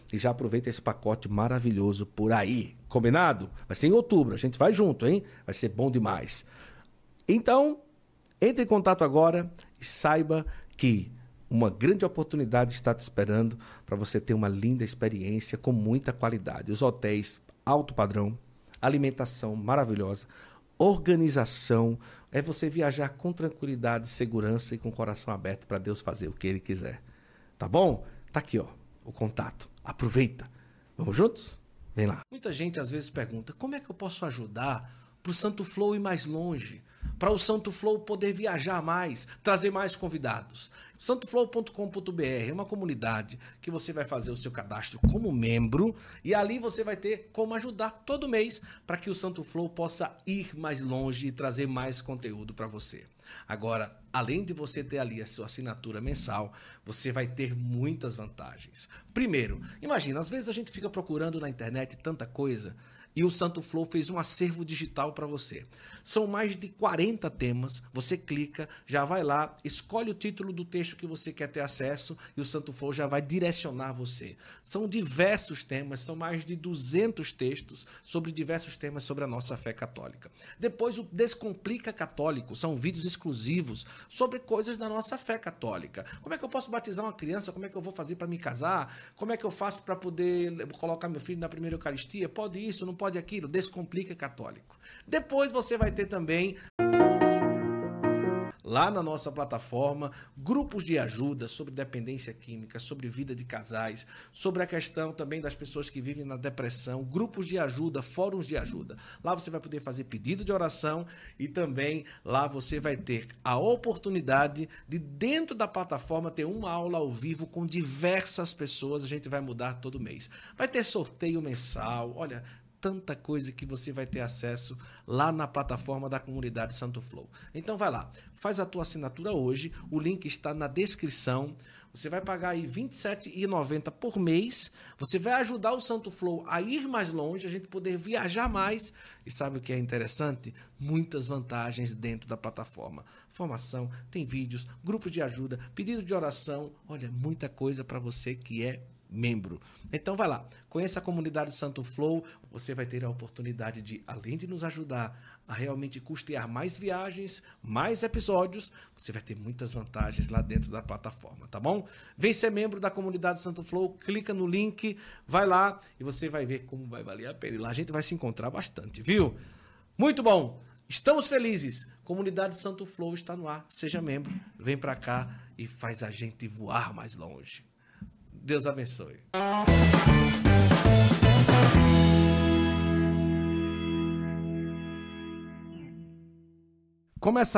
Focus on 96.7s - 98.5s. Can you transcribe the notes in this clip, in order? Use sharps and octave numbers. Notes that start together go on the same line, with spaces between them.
A#2 F4
F4
F3 D#4 F#4
F3 D#4 F#4
A#2 D#4
A#2
F3
A#2 D#4
F#3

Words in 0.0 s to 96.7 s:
e já aproveita esse pacote maravilhoso por aí. Combinado? Vai ser em outubro. A gente vai junto, hein? Vai ser bom demais. Então, entre em contato agora e saiba que uma grande oportunidade está te esperando para você ter uma linda experiência com muita qualidade. Os hotéis alto padrão, alimentação maravilhosa, organização, é você viajar com tranquilidade, segurança e com o coração aberto para Deus fazer o que Ele quiser. Tá bom? Tá aqui, ó, o contato. Aproveita. Vamos juntos? Vem lá. Muita gente às vezes pergunta: como é que eu posso ajudar para o Santo Flow ir mais longe, para o Santo Flow poder viajar mais, trazer mais convidados. Santoflow.com.br é uma comunidade que você vai fazer o seu cadastro como membro e ali você vai ter como ajudar todo mês para que o Santo Flow possa ir mais longe e trazer mais conteúdo para você. Agora, além de você ter ali a sua assinatura mensal, você vai ter muitas vantagens. Primeiro, imagina, às vezes a gente fica procurando na internet tanta coisa e o Santo Flow fez um acervo digital para você. São mais de 40 temas, você clica, já vai lá, escolhe o título do texto que você quer ter acesso e o Santo Flow já vai direcionar você. São diversos temas, são mais de 200 textos sobre diversos temas sobre a nossa fé católica. Depois o Descomplica Católico, são vídeos exclusivos sobre coisas da nossa fé católica. Como é que eu posso batizar uma criança? Como é que eu vou fazer para me casar? Como é que eu faço para poder colocar meu filho na primeira Eucaristia? Pode isso, não pode pode aquilo, Descomplica Católico. Depois você vai ter também